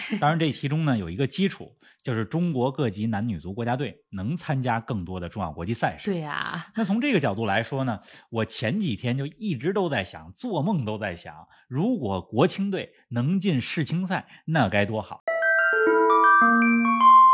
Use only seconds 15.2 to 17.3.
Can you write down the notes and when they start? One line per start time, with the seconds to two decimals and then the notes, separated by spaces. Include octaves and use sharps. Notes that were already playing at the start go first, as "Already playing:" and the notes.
15.28 E5
15.42 G6
15.59 F6
15.73 A4
15.87 E4
16.10 D6
16.24 G6
16.41 A#3
16.62 D7
16.85 C#6
17.01 C6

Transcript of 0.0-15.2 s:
当然，这其中呢有一个基础，就是中国各级男女足国家队能参加更多的重要国际赛事。对呀、那从这个角度来说呢，我前几天就一直都在想，做梦都在想，如果国青队能进世青赛，那该多好啊！